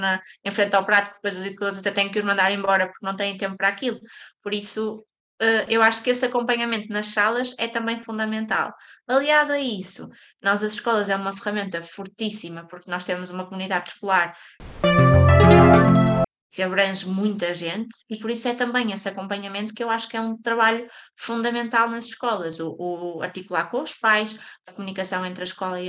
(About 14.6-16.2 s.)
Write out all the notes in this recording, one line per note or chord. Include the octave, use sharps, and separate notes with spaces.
F3 D5
C3
F2
F2 E5
G#4 G#5
F3
F4 F5
C3 E5
A3 D5
E5
F3
E5
E5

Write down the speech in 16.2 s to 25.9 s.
que abrange muita gente, e por isso é também esse acompanhamento que eu acho que é um trabalho fundamental nas escolas, o, o articular com os pais, a comunicação entre a escola e